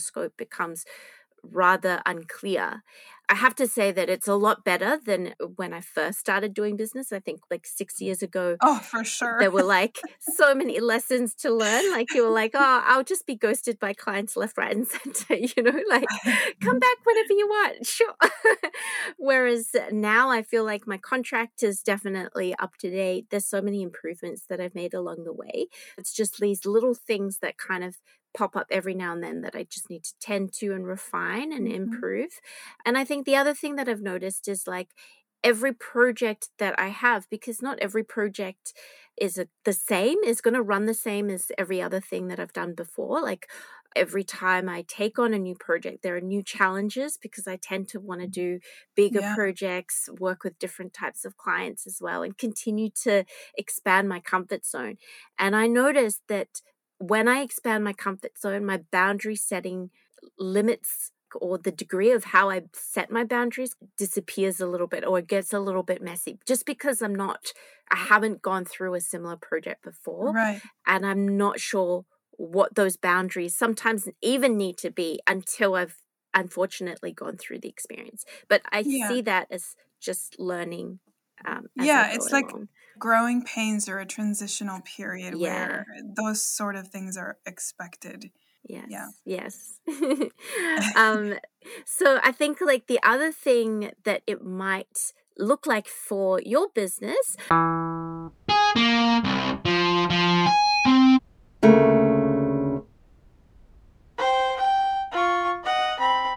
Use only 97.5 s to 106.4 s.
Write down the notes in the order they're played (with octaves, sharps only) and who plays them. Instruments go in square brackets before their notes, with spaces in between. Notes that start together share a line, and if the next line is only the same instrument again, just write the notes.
[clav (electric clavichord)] E3
[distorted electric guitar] G#4
A#3
C2
F3
F3
G#5
C4
[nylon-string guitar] D2 C#3 A3 A#3
[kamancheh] C5 G5
G5
F4 C#6
D#5 F#5
C4 B5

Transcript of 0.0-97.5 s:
scope becomes rather unclear I have to say that it's a lot better than when I first started doing business. I think like six years ago. Oh, for sure. There were like so many lessons to learn. Like you were like, oh, I'll just be ghosted by clients left, right, and center. You know, like come back whenever you want. Sure. Whereas now I feel like my contract is definitely up to date. There's so many improvements that I've made along the way. It's just these little things that kind of pop up every now and then that I just need to tend to and refine and mm-hmm. improve. And I think the other thing that I've noticed is like every project that I have, because not every project is a, the same, is going to run the same as every other thing that I've done before. Like every time I take on a new project, there are new challenges because I tend to want to mm-hmm. do bigger yeah. projects, work with different types of clients as well, and continue to expand my comfort zone. And I noticed that when I expand my comfort zone, my boundary setting limits or the degree of how I set my boundaries disappears a little bit or it gets a little bit messy just because I'm not, I haven't gone through a similar project before. Right. And I'm not sure what those boundaries sometimes even need to be until I've unfortunately gone through the experience. But I yeah. see that as just learning. Um, yeah, it's like growing pains or a transitional period yeah. where those sort of things are expected. Yes. Yeah. Yes. um, so I think like the other thing that it might look like for your business